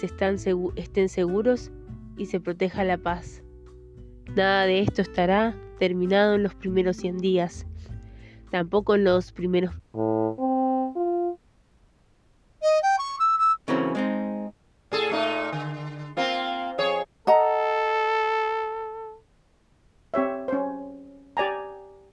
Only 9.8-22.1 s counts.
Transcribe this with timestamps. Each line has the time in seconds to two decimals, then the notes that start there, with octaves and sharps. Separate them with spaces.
9.96 A2
10.40 C4
10.96 F4
12.61 D#5
12.82 G5
12.98 C#6
13.19 E6
13.38 E6
13.68 C#3 E3 F#3 A#3 C4 C#4
13.95 G#3 C4 D#4
14.92 A2 G#4 A4
15.10 A#2 A3 D#4
15.52 D3
16.17 A#3 C4 F4
16.78 F2 G#4 C#5
17.27 A4 D#5 F#5 A#5
20.14 C4 G4 C#5 E5
20.48 C#4 C5
21.37 G4 D5 G#5 A#5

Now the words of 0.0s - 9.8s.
estén seguros y se proteja la paz. Nada de esto estará terminado en los primeros 100 días tampoco en los primeros